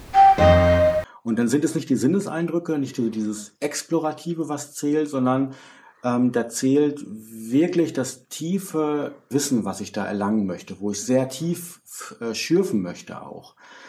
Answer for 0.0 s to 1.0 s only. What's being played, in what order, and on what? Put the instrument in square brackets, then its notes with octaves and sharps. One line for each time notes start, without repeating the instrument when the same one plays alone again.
[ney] G5
[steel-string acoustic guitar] F2 C5 [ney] D#5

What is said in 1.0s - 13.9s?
Und dann sind es nicht die Sinneseindrücke, nicht dieses Explorative, was zählt, sondern ähm, da zählt wirklich das tiefe Wissen, was ich da erlangen möchte, wo ich sehr tief äh, schürfen möchte auch.